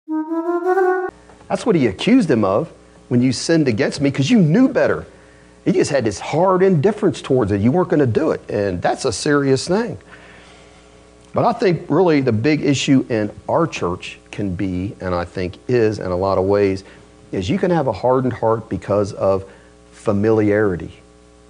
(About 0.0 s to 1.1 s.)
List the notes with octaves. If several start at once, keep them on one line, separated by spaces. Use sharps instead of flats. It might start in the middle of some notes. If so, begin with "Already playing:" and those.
D#4
E4
F4
F#4
G4
F#4